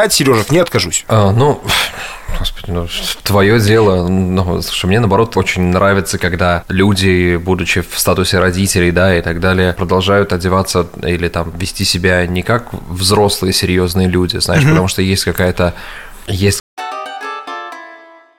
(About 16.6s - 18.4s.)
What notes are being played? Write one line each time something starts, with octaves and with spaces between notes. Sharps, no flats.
F#4 A4 F#5 A5
G4 D#5
F#5 G5
G#4 A4 D5
F4 A4 D5
E4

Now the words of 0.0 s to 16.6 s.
от Сережек не откажусь. А, ну, Господи, ну, твое дело. Ну, слушай, мне наоборот очень нравится, когда люди, будучи в статусе родителей, да, и так далее, продолжают одеваться или там вести себя не как взрослые серьезные люди, знаешь, mm-hmm. потому что есть какая-то есть